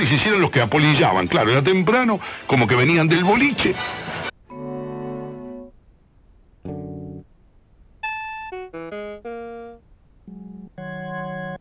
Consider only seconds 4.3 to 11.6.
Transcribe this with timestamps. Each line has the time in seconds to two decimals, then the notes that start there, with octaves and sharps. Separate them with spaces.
4.50 D3 A3 B3 F#4 C#5
6.65 F#2 D3
8.03 A5
8.52 F#4
8.73 E3
8.91 G#3
9.25 A#3
10.28 F#3 G#3
10.78 D#3 F#3 C#5 F#5 C6 G#6